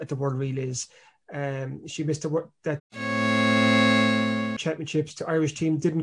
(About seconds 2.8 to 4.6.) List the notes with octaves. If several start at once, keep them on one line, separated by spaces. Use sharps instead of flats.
A2 C4 C#5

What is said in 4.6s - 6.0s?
championships. The Irish team didn't